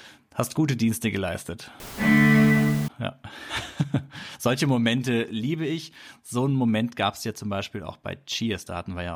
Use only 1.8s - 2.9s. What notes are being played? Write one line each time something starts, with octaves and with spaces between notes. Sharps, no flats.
D3 A3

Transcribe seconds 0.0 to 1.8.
hast gute Dienste geleistet.